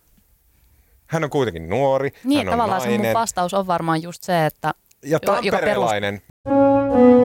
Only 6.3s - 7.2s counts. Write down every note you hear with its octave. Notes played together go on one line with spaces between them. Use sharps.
C#4
B3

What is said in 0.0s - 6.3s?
Hän on kuitenkin nuori, niin, hän on tavallaan nainen. se mun vastaus on varmaan just se, että ja tamperelainen, perust...